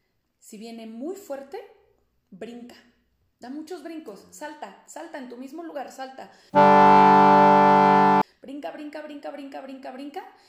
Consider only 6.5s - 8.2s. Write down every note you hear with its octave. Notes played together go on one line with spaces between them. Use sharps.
D3 G3 D4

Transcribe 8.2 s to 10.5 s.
brinca, brinca, brinca, brinca, brinca, brinca,